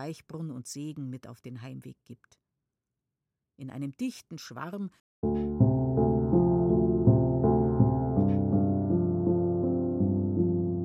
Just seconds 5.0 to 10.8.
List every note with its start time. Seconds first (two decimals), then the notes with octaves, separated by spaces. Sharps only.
5.23 D2
5.60 C3
5.97 D2
6.33 F3
6.70 D2
7.07 C3
7.43 D2
7.80 C3
8.16 G2
8.52 G2
8.90 F3
9.27 F3
9.63 C4
10.00 G2
10.36 F3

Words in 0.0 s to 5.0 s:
Weichbrunn und Segen mit auf den Heimweg gibt. In einem dichten Schwarm